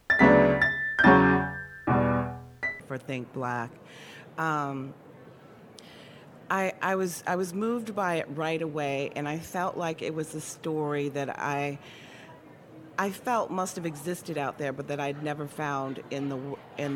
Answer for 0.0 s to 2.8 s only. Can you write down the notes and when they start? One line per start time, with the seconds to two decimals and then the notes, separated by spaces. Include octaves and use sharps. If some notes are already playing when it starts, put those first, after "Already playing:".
0.10 A6
0.19 D2 C#3 F#3 B3 D4 B6
0.62 A6
0.99 G6
1.04 E2 C#3 F#3 C#4 A6
1.87 E2 B2 G3
2.63 B6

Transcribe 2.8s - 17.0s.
for Think Black, um, I, I was I was moved by it right away, and I felt like it was a story that I I felt must have existed out there, but that I'd never found in the in